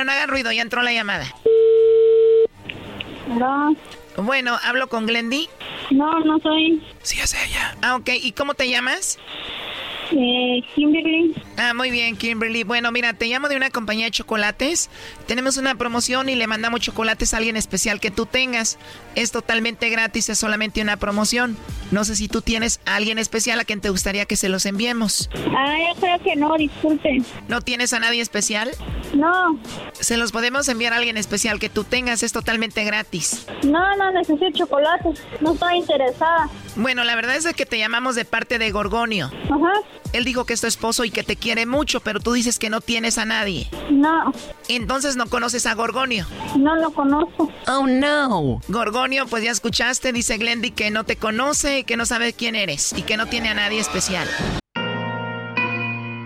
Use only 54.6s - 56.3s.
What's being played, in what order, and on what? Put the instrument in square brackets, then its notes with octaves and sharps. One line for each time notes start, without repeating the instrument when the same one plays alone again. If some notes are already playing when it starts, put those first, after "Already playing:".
[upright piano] A#2 F3 G#3 B3 [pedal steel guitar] A#4
[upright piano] A#2 [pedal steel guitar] B4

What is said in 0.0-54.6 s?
no hagan ruido, ya entró la llamada. No. Bueno, ¿hablo con Glendy? No, no soy. Sí, es ella. Ah, ok. ¿Y cómo te llamas? Eh, Kimberly. Ah, muy bien, Kimberly. Bueno, mira, te llamo de una compañía de chocolates. Tenemos una promoción y le mandamos chocolates a alguien especial que tú tengas. Es totalmente gratis, es solamente una promoción. No sé si tú tienes a alguien especial a quien te gustaría que se los enviemos. Ah, yo creo que no, disculpe. ¿No tienes a nadie especial? No. Se los podemos enviar a alguien especial que tú tengas, es totalmente gratis. No, no necesito chocolates. No estoy interesada. Bueno, la verdad es que te llamamos de parte de Gorgonio. Ajá. Él dijo que es tu esposo y que te quiere mucho, pero tú dices que no tienes a nadie. No. Entonces no conoces a Gorgonio. No lo conozco. Oh, no. Gorgonio, pues ya escuchaste, dice Glendy que no te conoce, que no sabe quién eres y que no tiene a nadie especial.